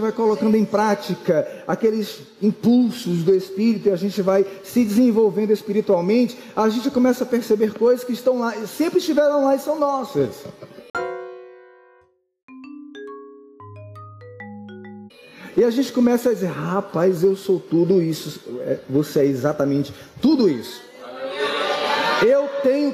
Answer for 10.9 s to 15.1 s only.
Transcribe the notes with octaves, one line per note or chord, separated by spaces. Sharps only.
F#4 B4 C5 F5 F6
C4
D4
G#4
C#6
G#2
D#5
D#6
B4
G#3
F#4
G#3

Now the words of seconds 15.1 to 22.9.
E a gente começa a dizer: rapaz, eu sou tudo isso. É, você é exatamente tudo isso. Eu tenho